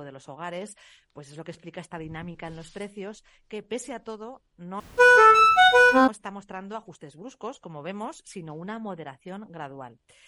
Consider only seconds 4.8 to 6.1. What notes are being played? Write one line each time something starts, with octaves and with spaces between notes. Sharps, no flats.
B4
A4
E6
F#5
B4
C4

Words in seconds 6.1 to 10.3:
está mostrando ajustes bruscos, como vemos, sino una moderación gradual.